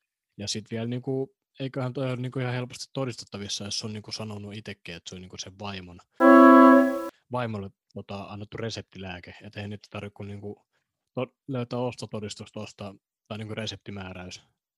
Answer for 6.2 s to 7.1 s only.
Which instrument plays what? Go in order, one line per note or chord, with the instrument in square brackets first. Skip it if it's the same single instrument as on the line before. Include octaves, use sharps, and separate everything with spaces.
[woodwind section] C4 E4 C#5